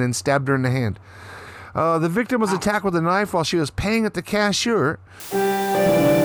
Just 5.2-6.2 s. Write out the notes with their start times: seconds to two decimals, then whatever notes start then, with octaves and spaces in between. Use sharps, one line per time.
5.32 G3 G4
5.74 F3 D5
5.86 E3
5.98 D3